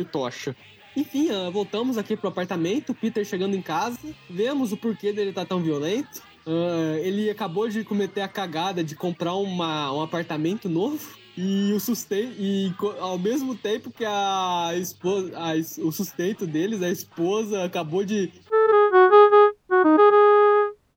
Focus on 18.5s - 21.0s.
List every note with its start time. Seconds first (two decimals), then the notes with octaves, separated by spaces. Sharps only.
18.52 A4
18.67 A4
18.72 G#4
18.92 F#4
19.11 G#4
19.32 G#4
19.71 F#4
19.84 D#4
19.98 G#4
20.11 G#4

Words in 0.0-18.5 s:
Tocha. Enfim, voltamos aqui pro apartamento, Peter chegando em casa, vemos o porquê dele tá tão violento. Uh, ele acabou de cometer a cagada de comprar uma, um apartamento novo. E o sustento e ao mesmo tempo que a esposa a, o sustento deles a esposa acabou de